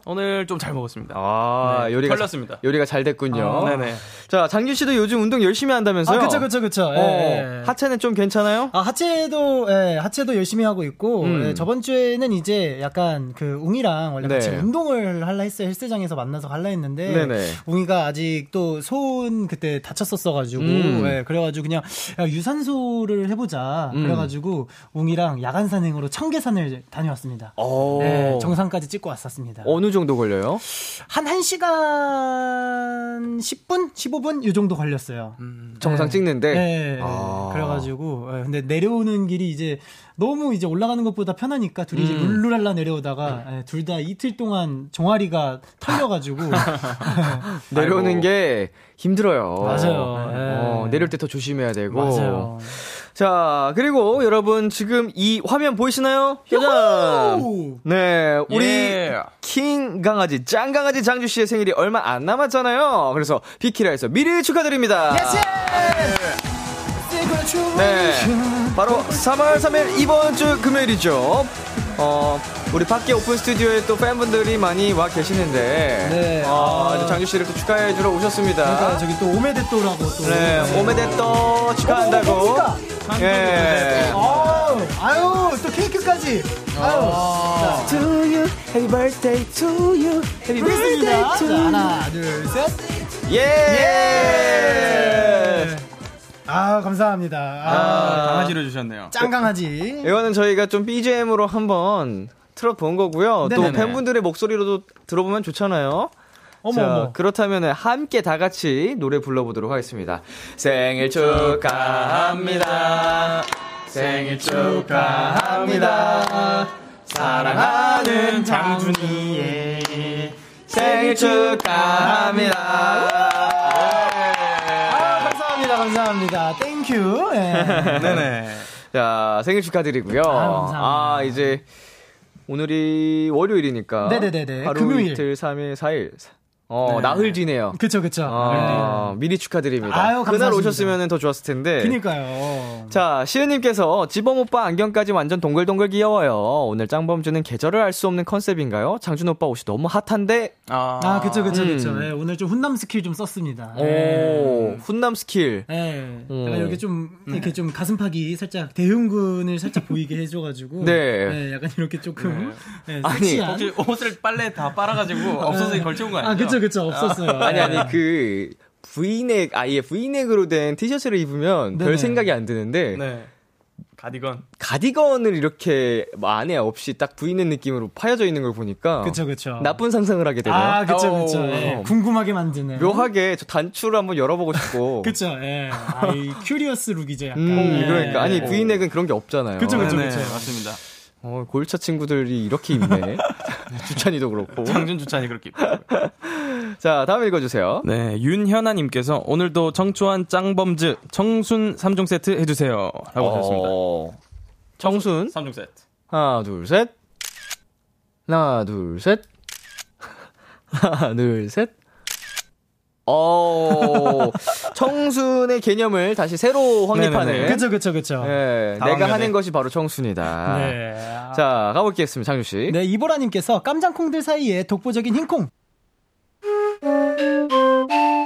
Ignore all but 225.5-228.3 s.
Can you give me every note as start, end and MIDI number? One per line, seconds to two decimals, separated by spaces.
226.44 226.68 68
226.84 227.11 61
226.84 227.37 74
227.18 227.45 62
227.18 227.39 73
227.50 227.84 60
227.50 227.82 72
227.50 227.84 84
227.89 228.22 62
227.89 228.19 77
227.89 228.22 81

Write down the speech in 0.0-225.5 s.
오늘 좀 잘 먹었습니다. 아, 네, 요리가. 털렸습니다. 요리가 잘 됐군요. 아, 네네. 자, 장규 씨도 요즘 운동 열심히 한다면서요? 아, 그쵸, 그쵸, 그쵸. 예, 어, 예. 하체는 좀 괜찮아요? 아, 하체도, 예, 하체도 열심히 하고 있고, 음. 예, 저번 주에는 이제 약간 그 웅이랑 원래 같이 네. 운동을 할라 했어요. 헬스장에서 만나서 갈라 했는데, 네네. 웅이가 아직 또 소은 그때 다쳤었어 가지고, 음. 예, 그래가지고 그냥 야, 유산소를 해보자. 음. 그래가지고 웅이랑 야간 산행으로 청계산을 다녀왔습니다. 어. 네, 정상까지 찍고 왔었습니다. 어느 정도 걸려요? 한 1시간 10분? 15분? 이 정도 걸렸어요. 정상 네. 찍는데? 네. 아. 그래가지고, 예, 근데 내려오는 길이 이제 너무 이제 올라가는 것보다 편하니까 둘이 이제 음. 룰루랄라 내려오다가 둘다 이틀 동안 종아리가 털려가지고. 내려오는 아이고. 게 힘들어요. 맞아요. 예. 어, 내릴 때 더 조심해야 되고. 맞아요. 자, 그리고 여러분 지금 이 화면 보이시나요? 짜잔! 야호! 네, 우리 예. 킹 강아지, 짱 강아지 장준 씨의 생일이 얼마 안 남았잖아요. 그래서 비키라에서 미리 축하드립니다. 네, 바로 3월 3일 이번 주 금요일이죠. 어, 우리 밖에 오픈 스튜디오에 또 팬분들이 많이 와 계시는데, 네. 어, 아. 이제 장준 씨를 또 축하해 주러 오셨습니다. 그러니까 저기 또 오메데또라고 또. 네, おめでとう 축하한다고. 어, 예. 아유, 아유, 또 케이크까지. 아유. 자, To you, happy birthday to you, happy 그렇습니다. to 자, you. 하나, 둘, 셋. 예! 아, 감사합니다. 아, 아, 강아지를 주셨네요. 짱 강아지. 이거는 저희가 좀 BGM으로 한번 틀어본 거고요. 또 네네네. 팬분들의 목소리로도 들어보면 좋잖아요. 어머, 자, 어머. 그렇다면 함께 다 같이 노래 불러보도록 하겠습니다. 생일 축하합니다. 생일 축하합니다. 사랑하는 장준이의 생일 축하합니다. 감사합니다. Thank you. 예. 네네. 자, 생일 축하드리고요. 감사합니다. 아, 이제 오늘이 월요일이니까 네네네네. 하루 금요일. 이틀 3일 4일 어, 네. 나흘 뒤네요. 그쵸, 그쵸. 아, 미리 축하드립니다. 아유, 그날 감사합니다. 오셨으면 더 좋았을 텐데. 그니까요. 자, 시은님께서 지범 오빠 안경까지 완전 동글동글 귀여워요. 오늘 짱범즈는 계절을 알 수 없는 컨셉인가요? 장준 오빠 옷이 너무 핫한데. 아, 아, 그쵸, 그쵸, 음. 그쵸. 예, 오늘 좀 훈남 스킬 좀 썼습니다. 오, 훈남 스킬. 예. 음. 약간 여기 좀, 이렇게 좀 가슴팍이 살짝 대흉근을 살짝 보이게 해줘가지고. 네. 예, 약간 이렇게 조금. 예, 아니. 혹시 옷을 빨래 다 빨아가지고 없어서 걸쳐온 거 아니죠? 아, 그쵸, 그쵸. 없었어요. 아니, 예. 아니, 그, V넥, 아예 V넥으로 된 티셔츠를 입으면 별 네네. 생각이 안 드는데. 네. 가디건. 가디건을 이렇게 뭐 안에 없이 딱 V넥 느낌으로 파여져 있는 걸 보니까. 그쵸, 그쵸. 나쁜 상상을 하게 되네요. 아, 그쵸, 그쵸. 오. 예, 궁금하게 만드는. 묘하게 저 단추를 한번 열어보고 싶고. 그쵸, 예. 아, 이 curious look이죠, 약간. 음, 예. 그러니까. 아니, V넥은 그런 게 없잖아요. 그쵸, 그쵸. 네네, 맞습니다. 어, 골차 친구들이 이렇게 입네. 주찬이도 그렇고. 장준 주찬이 그렇게 입고. 자, 다음 읽어주세요. 네, 윤현아님께서 오늘도 청초한 짱범즈 청순 3종 세트 해주세요. 라고 하셨습니다. 어, 청순. 3종 세트. 하나, 둘, 셋. 하나, 둘, 셋. 하나, 둘, 셋. 어, 청순의 개념을 다시 새로 확립하는. 그쵸, 그쵸, 그쵸. 예, 다 내가. 하는 것이 바로 청순이다. 네. 자, 가보겠습니다, 장주씨. 네, 이보라님께서 깜장콩들 사이에 독보적인 흰콩.